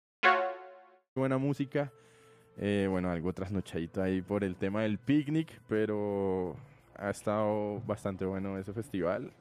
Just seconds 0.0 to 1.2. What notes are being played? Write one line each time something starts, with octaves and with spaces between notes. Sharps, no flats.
A3 F4 F#4 C#5